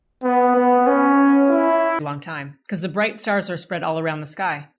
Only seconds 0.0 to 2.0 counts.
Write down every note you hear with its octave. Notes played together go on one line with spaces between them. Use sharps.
B3
B3
C#4
E4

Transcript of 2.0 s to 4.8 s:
long time. Because the bright stars are spread all around the sky.